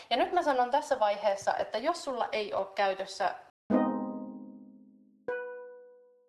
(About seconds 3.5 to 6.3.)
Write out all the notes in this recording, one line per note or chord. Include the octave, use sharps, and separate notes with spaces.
G#3 B3 C4 D#4 D#5
B4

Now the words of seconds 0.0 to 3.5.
Ja nyt mä sanon tässä vaiheessa, että jos sulla ei ole käytössä